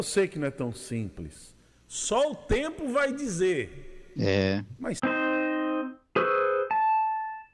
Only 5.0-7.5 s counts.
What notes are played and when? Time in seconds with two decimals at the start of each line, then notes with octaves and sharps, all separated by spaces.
5.03 C4 D#4 C5
6.16 G#4 B4 C5 C#6 E6
6.71 A5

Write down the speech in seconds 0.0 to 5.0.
sei que não é tão simples. Só o tempo vai dizer. É. Mas